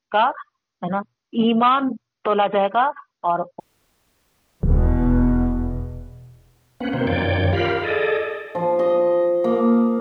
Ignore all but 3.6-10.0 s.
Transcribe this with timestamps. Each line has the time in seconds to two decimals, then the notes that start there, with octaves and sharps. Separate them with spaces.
4.63 D#1 E2 B2
6.80 A#3 C4 C#4 B4 F#5
6.93 B2 D#3 A#3 C4 C5
7.07 F#2 D#3 F3 C#5 D5 G5
7.53 F4 G4 A#4 F5 B5
7.83 G#4 A4 D5 D#5
8.55 F3
8.79 D#5
9.44 A#3